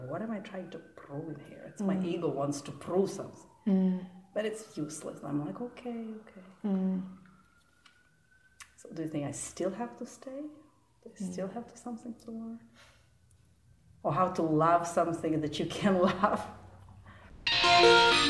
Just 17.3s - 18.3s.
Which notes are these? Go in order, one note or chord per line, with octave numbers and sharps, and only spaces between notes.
F3 A#5
F4
A#4
B3 D4 D#6